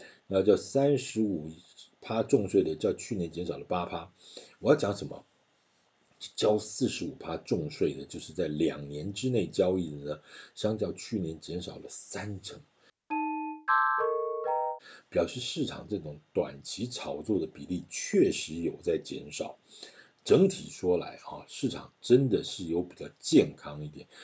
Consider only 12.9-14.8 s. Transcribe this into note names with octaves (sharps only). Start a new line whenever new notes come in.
D#4 A5 D#7
A5 C6 D6 E6 G6 G#6
A4 A#4 D#5 C#6
B4 D#5 G5 A#5